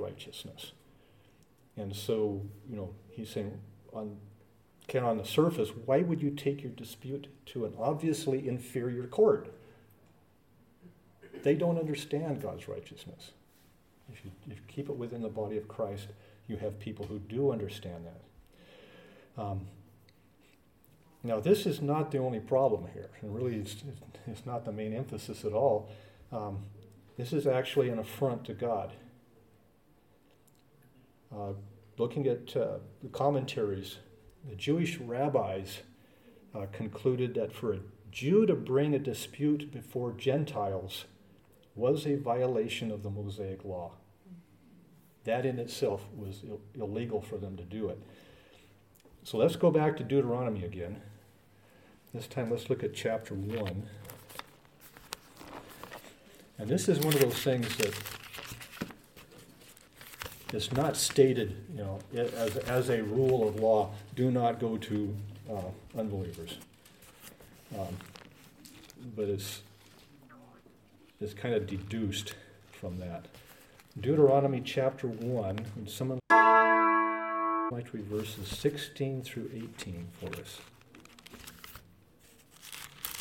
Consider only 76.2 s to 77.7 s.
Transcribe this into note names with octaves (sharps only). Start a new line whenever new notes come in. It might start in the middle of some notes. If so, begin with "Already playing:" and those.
A3 E4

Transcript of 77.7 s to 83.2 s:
like to read verses 16 through 18 for us?